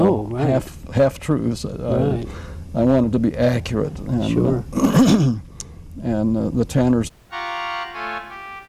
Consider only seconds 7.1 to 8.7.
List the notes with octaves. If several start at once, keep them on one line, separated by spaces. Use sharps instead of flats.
F4 G4 F5 F#5 A#5 C#6
A3 F4 C#5 G#5
G4